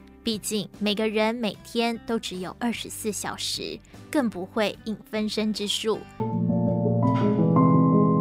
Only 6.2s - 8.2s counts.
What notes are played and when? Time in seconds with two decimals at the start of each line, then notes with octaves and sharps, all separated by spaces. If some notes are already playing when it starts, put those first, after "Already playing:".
Already playing: A#2 A3 A5
6.32 F3
6.49 A#2
6.67 A#2
6.85 A3
7.02 C3 B5
7.21 G#3
7.38 E3
7.56 C3 C6
7.74 C3
7.92 G#3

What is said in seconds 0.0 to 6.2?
毕竟每个人每天都只有二十四小时，更不会应分身之术。